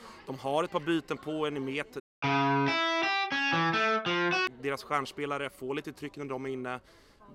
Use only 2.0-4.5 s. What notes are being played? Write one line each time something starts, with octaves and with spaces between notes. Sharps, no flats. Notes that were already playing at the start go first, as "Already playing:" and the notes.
C#3
E4
G4
C#4
E3
A3
F3
F#4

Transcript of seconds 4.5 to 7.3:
Deras stjärnspelare får lite tryck när de är inne.